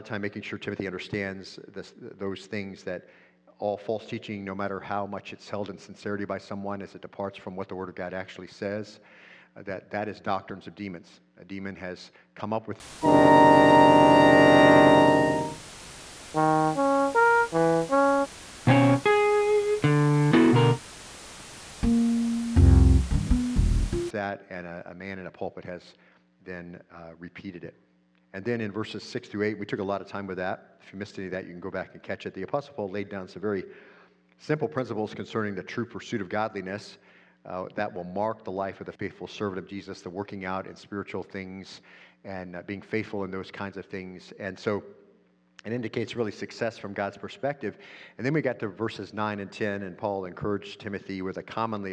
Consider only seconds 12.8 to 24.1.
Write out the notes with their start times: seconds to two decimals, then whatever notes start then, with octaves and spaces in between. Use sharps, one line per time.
13.04 F#1 C3 D#3 D4 A#5
16.36 D#3
16.76 C#4
17.15 A#4
17.53 E3
17.91 C#4
18.67 B2 C4 C#4 C#5
19.06 G#4
19.84 D3
20.33 B3 E4 F#4 A4
20.52 B2 D3 A#4
21.83 A#3
22.56 C2 F2
23.11 G2 D#3
23.30 B3
23.56 E1 A#1
23.92 F4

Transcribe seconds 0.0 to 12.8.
time making sure Timothy understands this, those things that all false teaching, no matter how much it's held in sincerity by someone, as it departs from what the Word of God actually says, uh, that that is doctrines of demons. A demon has come up with